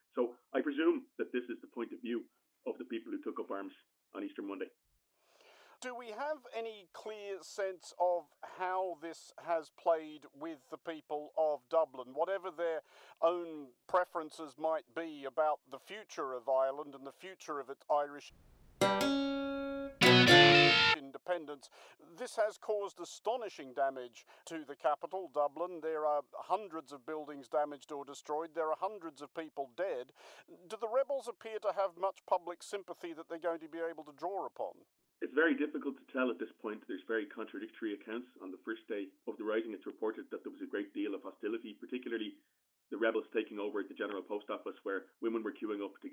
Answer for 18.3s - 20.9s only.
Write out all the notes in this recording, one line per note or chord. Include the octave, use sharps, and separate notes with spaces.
G2 G3
C#4
B2 F#3 B3
A2 D3 F4 C#5 D5
A#4 A5